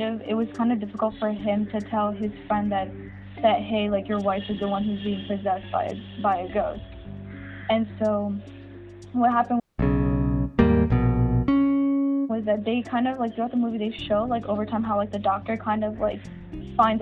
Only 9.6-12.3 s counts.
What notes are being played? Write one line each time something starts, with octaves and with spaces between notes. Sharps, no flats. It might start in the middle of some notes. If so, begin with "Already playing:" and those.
B1 C#3
D#2 G#2 G3 A#3
A#1 B2
C#4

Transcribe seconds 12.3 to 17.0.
was that they kind of like throughout the movie they show like over time how like the doctor kind of like finds